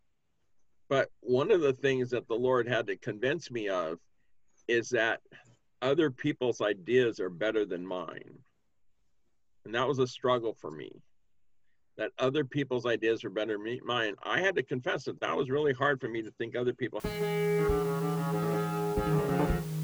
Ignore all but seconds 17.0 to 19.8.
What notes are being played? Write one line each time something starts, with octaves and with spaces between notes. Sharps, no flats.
E3 G#3
G#3
D#3
D3 E3
C#3
D3
C#3
G#2
A2
G#2
G#2 E3
D#3
F#2
D3
F2 C#3
D3
D#3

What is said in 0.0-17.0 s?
But one of the things that the Lord had to convince me of is that other people's ideas are better than mine. And that was a struggle for me. That other people's ideas are better than mine. I had to confess that that was really hard for me to think other people